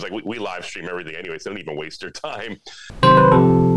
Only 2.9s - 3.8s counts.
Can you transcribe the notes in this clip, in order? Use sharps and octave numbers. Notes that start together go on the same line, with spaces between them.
C3 D#3 F#3 C5
B4
C3 F3 A4